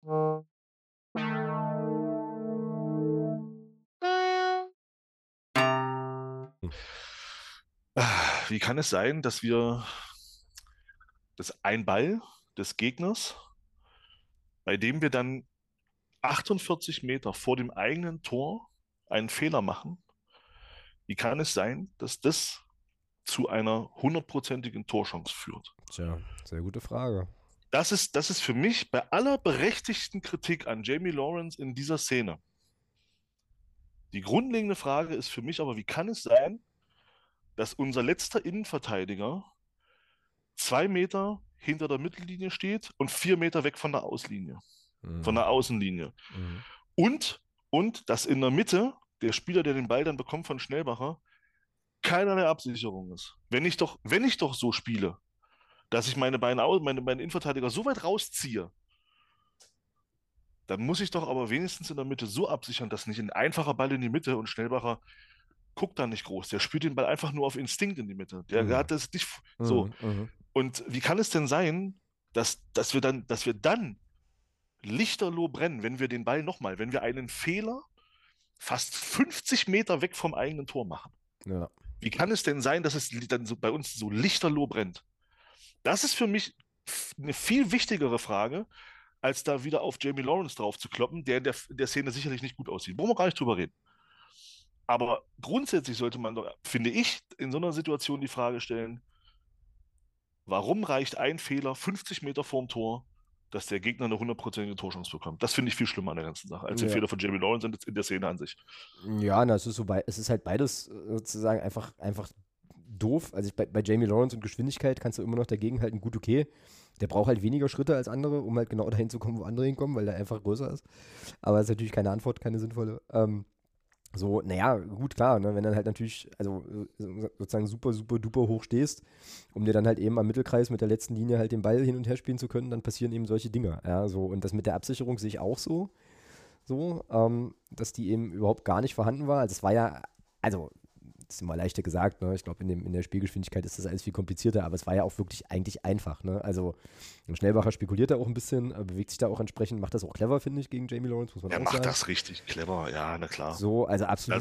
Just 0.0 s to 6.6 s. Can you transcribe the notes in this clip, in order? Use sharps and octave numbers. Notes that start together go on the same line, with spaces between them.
D#3
D#3 A3
F#4
C3 A#5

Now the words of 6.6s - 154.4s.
Mhm. Ah, Wie kann es sein, dass wir dass ein Ball des Gegners, bei dem wir dann 48 Meter vor dem eigenen Tor einen Fehler machen, wie kann es sein, dass das zu einer hundertprozentigen Torchance führt? Tja, sehr gute Frage. Das ist, das ist für mich bei aller berechtigten Kritik an Jamie Lawrence in dieser Szene. Die grundlegende Frage ist für mich aber, wie kann es sein, dass unser letzter Innenverteidiger zwei Meter hinter der Mittellinie steht und vier Meter weg von der Auslinie, Mhm. von der Außenlinie. Mhm. Und, und dass in der Mitte der Spieler, der den Ball dann bekommt von Schnellbacher, keinerlei Absicherung ist. Wenn ich doch, wenn ich doch so spiele, dass ich meine beiden, meine, meine Innenverteidiger so weit rausziehe, dann muss ich doch aber wenigstens in der Mitte so absichern, dass nicht ein einfacher Ball in die Mitte und Schnellbacher guckt da nicht groß. Der spielt den Ball einfach nur auf Instinkt in die Mitte. Der, Mhm. der hat das nicht so. Mhm. Mhm. Und wie kann es denn sein, dass, dass wir dann, dass wir dann lichterloh brennen, wenn wir den Ball nochmal, wenn wir einen Fehler fast 50 Meter weg vom eigenen Tor machen? Ja. Wie kann es denn sein, dass es dann so bei uns so lichterloh brennt? Das ist für mich eine viel wichtigere Frage, als da wieder auf Jamie Lawrence drauf zu kloppen, der in der, in der Szene sicherlich nicht gut aussieht. Brauchen wir gar nicht drüber reden. Aber grundsätzlich sollte man doch, finde ich, in so einer Situation die Frage stellen, warum reicht ein Fehler 50 Meter vorm Tor, dass der Gegner eine hundertprozentige Torchance bekommt? Das finde ich viel schlimmer an der ganzen Sache, als den Ja. Fehler von Jamie Lawrence in, der Szene an sich. Ja, na, es ist so es ist halt beides äh, sozusagen einfach, einfach doof. Also bei, bei Jamie Lawrence und Geschwindigkeit kannst du immer noch dagegen halten, gut, okay. Der braucht halt weniger Schritte als andere, um halt genau dahin zu kommen, wo andere hinkommen, weil der einfach größer ist. Aber das ist natürlich keine Antwort, keine sinnvolle. Ähm, so, naja, gut, klar, ne, wenn dann halt natürlich, also äh, so- sozusagen super, super duper hoch stehst, um dir dann halt eben am Mittelkreis mit der letzten Linie halt den Ball hin und her spielen zu können, dann passieren eben solche Dinge. Ja, so, und das mit der Absicherung sehe ich auch so so, ähm, dass die eben überhaupt gar nicht vorhanden war. Also es war ja, also ist immer leichter gesagt, ne? Ich glaube, in, in der Spielgeschwindigkeit ist das alles viel komplizierter, aber es war ja auch wirklich eigentlich einfach, ne? Also ein Schnellbacher spekuliert da auch ein bisschen, bewegt sich da auch entsprechend, macht das auch clever, finde ich, gegen Jamie Lawrence, muss man Er macht sagen. das richtig clever, ja, na klar. So, also absolut.